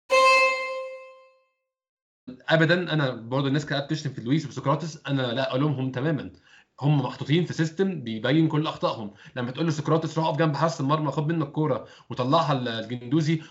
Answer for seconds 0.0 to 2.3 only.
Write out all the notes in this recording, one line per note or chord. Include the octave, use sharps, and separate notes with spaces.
C5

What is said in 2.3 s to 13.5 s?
ابدا أنا برضه الناس كانت بتشتم في لويس وسقراطس. أنا لا الومهم تماما. هم محطوطين في system بيبين كل أخطائهم. لما تقول له سقراطس روح أقف جنب حارس المرمى خد منه الكورة وطلعها لجندوزي.